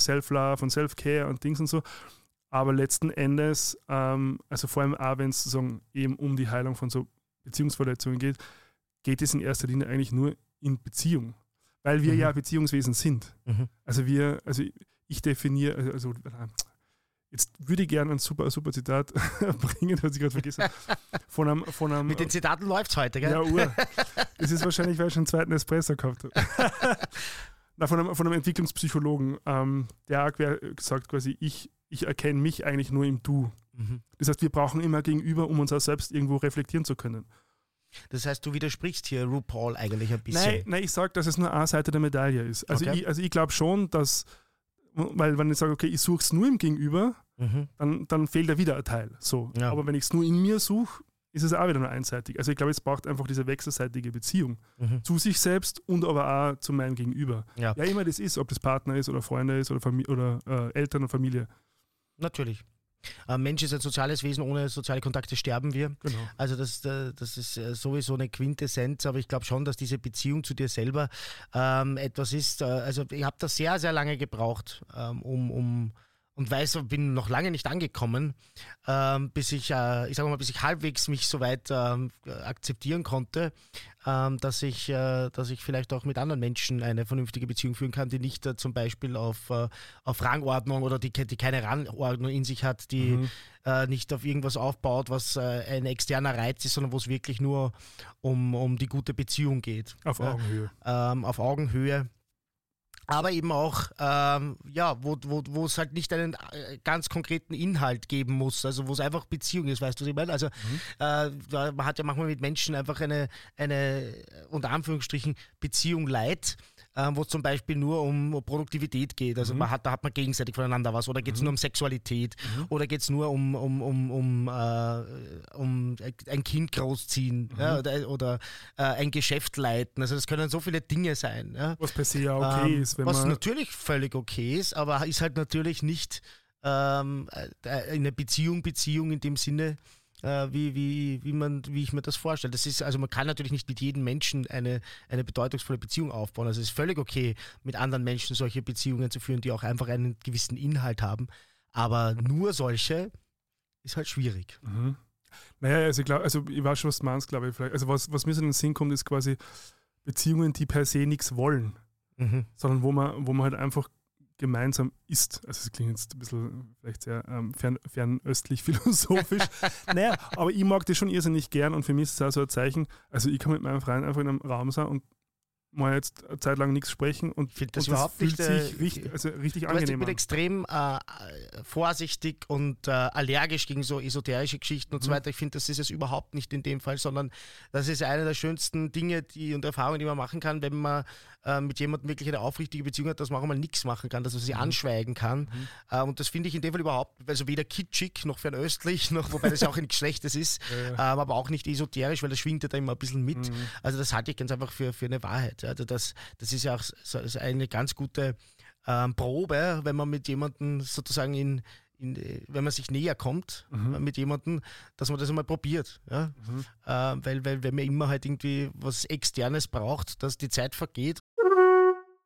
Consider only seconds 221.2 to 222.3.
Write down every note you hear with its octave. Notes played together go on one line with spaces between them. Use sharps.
A#4
F#4
G4
F#4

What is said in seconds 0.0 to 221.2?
Self-Love und Self-Care und Dings und so. Aber letzten Endes, ähm, also vor allem auch, wenn es eben um die Heilung von so Beziehungsverletzungen geht, geht es in erster Linie eigentlich nur in Beziehung. Weil wir mhm. ja Beziehungswesen sind. Mhm. Also wir, also ich definiere, also, also Jetzt würde ich gerne ein super, super Zitat bringen, was ich gerade vergessen von einem, von einem, Mit den Zitaten läuft es heute, gell? Ja, Uhr. Das ist wahrscheinlich, weil ich schon einen zweiten Espresso gehabt habe. Na, von, einem, von einem Entwicklungspsychologen, ähm, der hat gesagt quasi, ich, ich erkenne mich eigentlich nur im Du. Mhm. Das heißt, wir brauchen immer gegenüber, um uns auch selbst irgendwo reflektieren zu können. Das heißt, du widersprichst hier RuPaul eigentlich ein bisschen. Nein, nein ich sage, dass es nur eine Seite der Medaille ist. Also okay. ich, also ich glaube schon, dass weil wenn ich sage, okay, ich suche es nur im Gegenüber, mhm. dann, dann fehlt ja wieder ein Teil. So. Ja. Aber wenn ich es nur in mir suche, ist es auch wieder nur einseitig. Also ich glaube, es braucht einfach diese wechselseitige Beziehung mhm. zu sich selbst und aber auch zu meinem Gegenüber. Ja. ja, immer das ist, ob das Partner ist oder Freunde ist oder, Famili oder äh, Eltern und Familie. Natürlich. Ein Mensch ist ein soziales Wesen, ohne soziale Kontakte sterben wir. Genau. Also das, äh, das ist äh, sowieso eine Quintessenz, aber ich glaube schon, dass diese Beziehung zu dir selber ähm, etwas ist. Äh, also ich habe das sehr, sehr lange gebraucht, ähm, um, um und weiß, bin noch lange nicht angekommen, ähm, bis ich, äh, ich sage mal, bis ich halbwegs mich soweit ähm, akzeptieren konnte, ähm, dass ich, äh, dass ich vielleicht auch mit anderen Menschen eine vernünftige Beziehung führen kann, die nicht äh, zum Beispiel auf, äh, auf Rangordnung oder die, die keine Rangordnung in sich hat, die mhm. Äh, nicht auf irgendwas aufbaut, was äh, ein externer Reiz ist, sondern wo es wirklich nur um, um die gute Beziehung geht. Auf Augenhöhe. Ähm, auf Augenhöhe aber eben auch, ähm, ja, wo, wo, wo es halt nicht einen äh, ganz konkreten Inhalt geben muss, also wo es einfach Beziehung ist, weißt du, was ich meine? Also mhm. äh, man hat ja manchmal mit Menschen einfach eine, eine unter Anführungsstrichen Beziehung leid ähm, wo es zum Beispiel nur um Produktivität geht. Also mhm. man hat, da hat man gegenseitig voneinander was. Oder geht es mhm. nur um Sexualität? Mhm. Oder geht es nur um, um, um, um, äh, um ein Kind großziehen ja? Mhm. oder, oder äh, ein Geschäft leiten? Also das können so viele Dinge sein. Ja? Was per se ja okay ähm, ist. was natürlich völlig okay ist, aber ist halt natürlich nicht ähm, äh, eine Beziehung, Beziehung in dem Sinne, äh, wie, wie, wie, man, wie ich mir das vorstelle. Das ist, also man kann natürlich nicht mit jedem Menschen eine, eine bedeutungsvolle Beziehung aufbauen. Also es ist völlig okay, mit anderen Menschen solche Beziehungen zu führen, die auch einfach einen gewissen Inhalt haben. Aber nur solche ist halt schwierig. Mhm. Naja, also ich glaube, also ich weiß schon, was du meinst, glaube ich. Vielleicht. Also was, was mir so in den Sinn kommt, ist quasi Beziehungen, die per se nichts wollen. Mhm. Sondern wo man, wo man halt einfach gemeinsam ist. Also es klingt jetzt ein bisschen vielleicht sehr ähm, fern, fernöstlich philosophisch. naja, aber ich mag das schon irrsinnig gern und für mich ist es auch so ein Zeichen. Also ich kann mit meinem Freund einfach in einem Raum sein und mal jetzt eine Zeit lang nichts sprechen und, ich das, und überhaupt fühlt nicht, sich äh, richtig, also richtig du angenehm Ich bin extrem äh, vorsichtig und äh, allergisch gegen so esoterische Geschichten und mhm. so weiter. Ich finde, das ist es überhaupt nicht in dem Fall, sondern das ist eine der schönsten Dinge die, und Erfahrungen, die man machen kann, wenn man äh, mit jemandem wirklich eine aufrichtige Beziehung hat, dass man auch mal nichts machen kann, dass man sie mhm. anschweigen kann. Mhm. Äh, und das finde ich in dem Fall überhaupt, also weder kitschig noch fernöstlich, noch, wobei das auch nichts Schlechtes ist, ja, ja. Ähm, aber auch nicht esoterisch, weil das schwingt ja da immer ein bisschen mit. Mhm. Also das halte ich ganz einfach für, für eine Wahrheit. Ja. Also das, das ist ja auch so, ist eine ganz gute ähm, Probe, wenn man mit jemandem sozusagen in, in, wenn man sich näher kommt mhm. mit jemandem, dass man das einmal probiert. Ja? Mhm. Äh, weil, weil wenn man immer halt irgendwie was Externes braucht, dass die Zeit vergeht